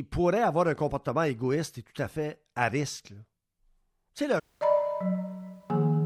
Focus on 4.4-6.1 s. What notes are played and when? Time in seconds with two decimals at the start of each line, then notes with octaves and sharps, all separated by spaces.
4.61 D5 D#5 A#5 B5
5.00 F#3
5.70 D#3 F3 A#3 G#4 G#5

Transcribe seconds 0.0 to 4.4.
pourraient avoir un comportement égoïste et tout à fait à risque? Tu sais, le